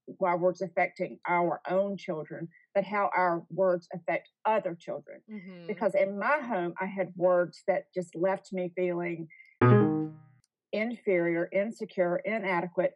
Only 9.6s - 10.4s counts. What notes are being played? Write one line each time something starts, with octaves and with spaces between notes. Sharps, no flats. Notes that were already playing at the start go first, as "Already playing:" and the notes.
B2
G#3
D#3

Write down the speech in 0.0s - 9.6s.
our words affecting our own children, but how our words affect other children. Mm-hmm. Because in my home, I had words that just left me feeling